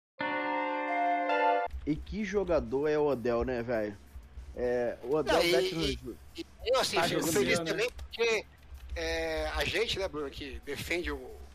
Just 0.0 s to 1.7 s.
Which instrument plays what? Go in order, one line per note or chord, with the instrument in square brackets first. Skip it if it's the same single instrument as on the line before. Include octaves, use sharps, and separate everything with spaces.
[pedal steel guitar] D4 F#4 [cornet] C5 [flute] A#5
[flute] F5
[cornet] B4 [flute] D5 [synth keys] F5 A5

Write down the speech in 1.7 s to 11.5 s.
e que jogador é o Odell, né, velho? É, o Odell Não, e- Beckham e- E eu, assim, Tá fico feliz né? também porque é, a gente, né, Bruno, que defende o,